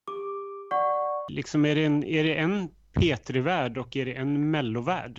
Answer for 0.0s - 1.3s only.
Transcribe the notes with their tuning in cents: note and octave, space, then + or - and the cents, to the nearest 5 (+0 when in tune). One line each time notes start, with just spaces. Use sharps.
G4 +25 D6 +0
D5 +0 F#5 +0 C#6 +0